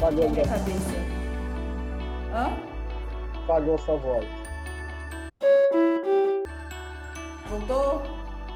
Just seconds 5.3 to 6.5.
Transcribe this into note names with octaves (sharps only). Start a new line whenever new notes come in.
C#5
E4
G4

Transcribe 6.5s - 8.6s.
Voltou?